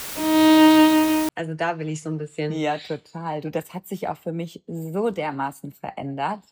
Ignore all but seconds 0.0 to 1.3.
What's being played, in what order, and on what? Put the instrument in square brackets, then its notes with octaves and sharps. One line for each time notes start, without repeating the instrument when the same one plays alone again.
[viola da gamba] D#4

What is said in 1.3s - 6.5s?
Also da will ich so ein bisschen. Ja, total. Du, das hat sich auch für mich so dermaßen verändert.